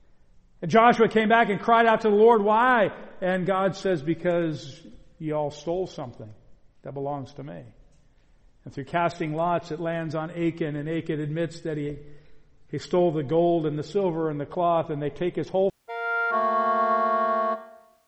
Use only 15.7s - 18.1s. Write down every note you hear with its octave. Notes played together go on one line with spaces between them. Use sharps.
A#4 F5
A3 A#3 F#4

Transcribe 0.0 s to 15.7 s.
And Joshua came back and cried out to the Lord, why? And God says, because you all stole something that belongs to me. And through casting lots, it lands on Achan, and Achan admits that he he stole the gold and the silver and the cloth, and they take his whole